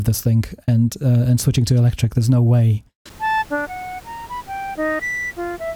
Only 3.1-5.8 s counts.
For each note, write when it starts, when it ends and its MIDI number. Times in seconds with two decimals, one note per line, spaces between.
3.20 3.41 81
3.51 3.68 62
3.68 3.98 78
4.05 4.26 82
4.29 4.40 83
4.47 4.74 79
4.77 4.99 63
5.01 5.30 95
5.37 5.57 65
5.59 5.70 76